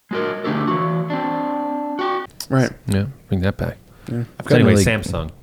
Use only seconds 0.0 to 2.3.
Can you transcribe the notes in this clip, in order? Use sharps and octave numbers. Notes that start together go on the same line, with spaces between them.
G#3 F#4 A#4
D3 A3 D4 G4 A4
E3 F#4
C4 D4
F#4 G5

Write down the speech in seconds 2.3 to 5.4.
right? Yeah, bring that back. Yeah. I've So gotten anyway, really, Samsung.